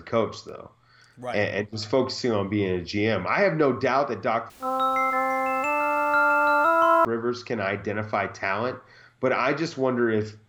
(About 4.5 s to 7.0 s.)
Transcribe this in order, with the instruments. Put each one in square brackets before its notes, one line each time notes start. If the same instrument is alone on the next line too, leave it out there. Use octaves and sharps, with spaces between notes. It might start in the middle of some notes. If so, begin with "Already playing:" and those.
[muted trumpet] C4 [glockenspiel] E6
[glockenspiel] E6
C7
[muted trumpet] C4 [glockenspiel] A6
[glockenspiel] C7
E7
[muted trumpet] D4 [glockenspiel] E7
[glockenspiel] F6
F6
F6
E7
F6
[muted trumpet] E4 [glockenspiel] E6
[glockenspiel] C6